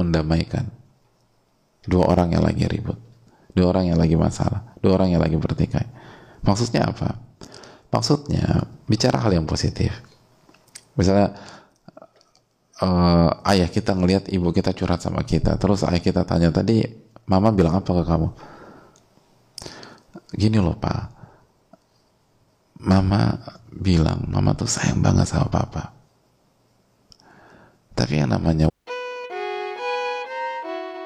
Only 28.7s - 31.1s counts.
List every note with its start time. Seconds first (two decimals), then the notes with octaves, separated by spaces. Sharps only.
28.88 B4
29.30 F#4 G#4
29.79 B4 G#5
30.27 C5 A#5
30.66 E4 F#4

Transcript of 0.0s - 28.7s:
mendamaikan dua orang yang lagi ribut, dua orang yang lagi masalah, dua orang yang lagi bertikai. Maksudnya apa? Maksudnya bicara hal yang positif. Misalnya uh, ayah kita ngelihat ibu kita curhat sama kita, terus ayah kita tanya tadi, mama bilang apa ke kamu? Gini loh pak, mama bilang mama tuh sayang banget sama papa. Tapi yang namanya